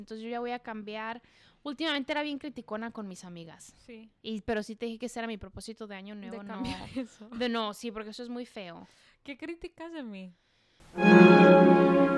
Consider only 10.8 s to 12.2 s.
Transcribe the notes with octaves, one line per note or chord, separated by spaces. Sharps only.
D#3 F3 F#3 G#3 C#4 G#5
C#4 F4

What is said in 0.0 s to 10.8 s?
Entonces yo ya voy a cambiar. Últimamente era bien criticona con mis amigas. Sí. Y, pero sí te dije que ese era mi propósito de año De nuevo, no. eso. De no, sí, porque eso es muy feo. ¿Qué criticas de mí?